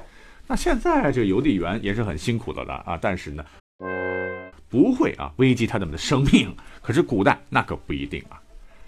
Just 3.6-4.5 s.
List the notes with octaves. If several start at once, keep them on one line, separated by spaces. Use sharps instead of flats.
F#2 C5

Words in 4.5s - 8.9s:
不会啊，危及他们的生命。可是古代那可不一定啊。